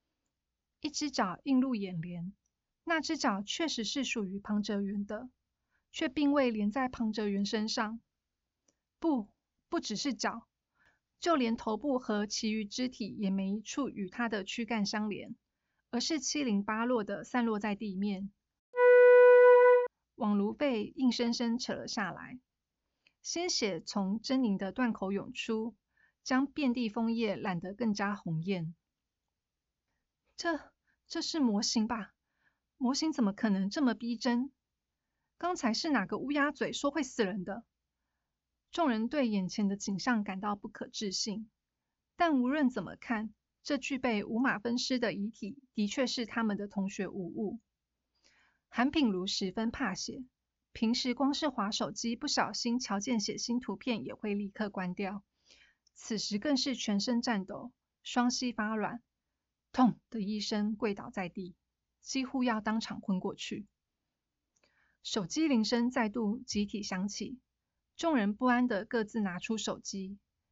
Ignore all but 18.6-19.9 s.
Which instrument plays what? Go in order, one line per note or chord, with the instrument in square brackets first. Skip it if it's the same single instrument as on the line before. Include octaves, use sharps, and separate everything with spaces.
[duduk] B4